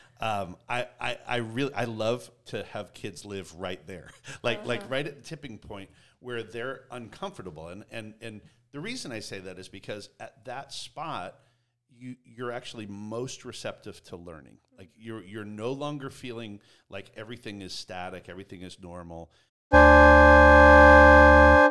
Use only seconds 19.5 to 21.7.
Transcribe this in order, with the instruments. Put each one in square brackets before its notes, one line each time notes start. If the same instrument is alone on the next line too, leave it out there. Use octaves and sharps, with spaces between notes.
[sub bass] D2 [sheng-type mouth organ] D4 C5 G#5